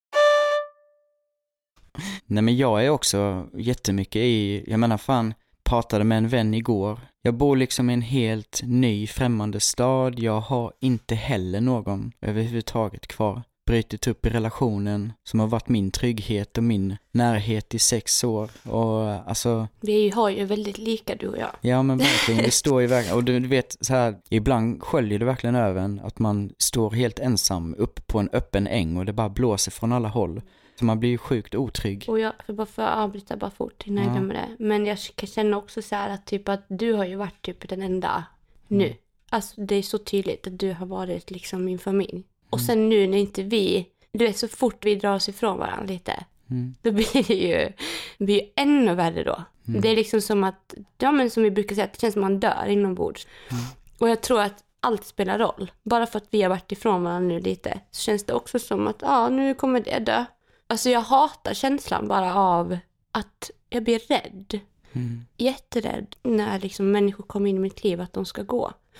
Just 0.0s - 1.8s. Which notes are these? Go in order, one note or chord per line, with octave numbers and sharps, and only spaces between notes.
D5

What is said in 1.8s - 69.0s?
Nej men jag är också jättemycket i, jag menar fan, pratade med en vän igår. Jag bor liksom i en helt ny främmande stad. Jag har inte heller någon överhuvudtaget kvar. Brutit upp i relationen som har varit min trygghet och min närhet i sex år. Och alltså, Vi har ju väldigt lika du och jag. Ja men verkligen, det står ju verkligen, och du, du vet så här, ibland sköljer det verkligen över en att man står helt ensam upp på en öppen äng och det bara blåser från alla håll. Så man blir ju sjukt otrygg. Och jag, för bara för att avbryta bara fort innan jag Ja. glömmer det. Men jag känna också så här att typ att du har ju varit typ den enda nu. Alltså det är så tydligt att du har varit liksom min familj. Och sen nu när inte vi, du vet så fort vi drar oss ifrån varandra lite. Mm. Då blir det ju, det blir ju ännu värre då. Det är liksom som att, ja men som vi brukar säga, det känns som att man dör inombords. Och jag tror att allt spelar roll. Bara för att vi har varit ifrån varandra nu lite så känns det också som att, ja nu kommer det dö. Alltså jag hatar känslan bara av att jag blir rädd. Mm. Jätterädd när liksom människor kommer in i mitt liv att de ska gå.